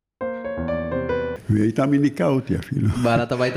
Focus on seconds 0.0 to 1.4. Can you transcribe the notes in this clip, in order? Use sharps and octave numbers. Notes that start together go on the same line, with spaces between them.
A#3 C5
C#5
E2
D5
C3 C5
B4